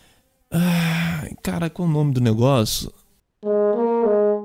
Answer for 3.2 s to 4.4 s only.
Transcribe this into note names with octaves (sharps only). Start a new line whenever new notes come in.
G#3
A#3
G#3